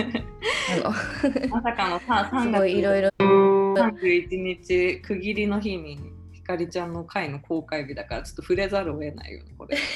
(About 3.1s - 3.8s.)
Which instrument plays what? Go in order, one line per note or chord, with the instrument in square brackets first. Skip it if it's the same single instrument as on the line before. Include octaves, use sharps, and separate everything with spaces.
[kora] G3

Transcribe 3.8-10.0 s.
31日区切りの日に ひかりちゃんの会の公開日だからちょっと触れざるを得ないよねこれ。